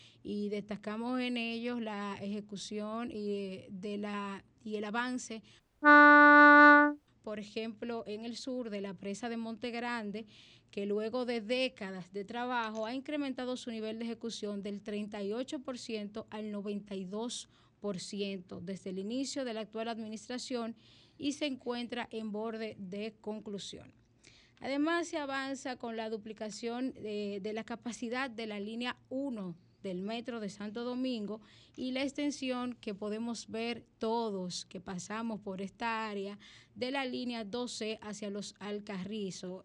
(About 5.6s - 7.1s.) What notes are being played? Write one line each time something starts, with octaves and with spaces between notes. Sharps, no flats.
D4